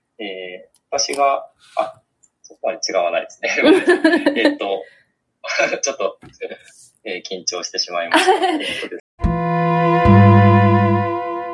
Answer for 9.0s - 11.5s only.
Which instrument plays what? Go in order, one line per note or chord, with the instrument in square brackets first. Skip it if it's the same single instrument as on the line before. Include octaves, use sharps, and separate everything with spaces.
[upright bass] E3 [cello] F4 B4
[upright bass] G#2 G3